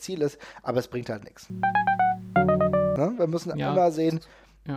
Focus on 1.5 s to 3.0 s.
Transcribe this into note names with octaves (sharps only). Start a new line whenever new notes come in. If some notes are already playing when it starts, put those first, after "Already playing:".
Already playing: A2 F#3
G5
G#5
G5
F#5
F2 D3 F#3 F5
D#5
D#5
D5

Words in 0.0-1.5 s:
Ziel ist, aber es bringt halt nichts.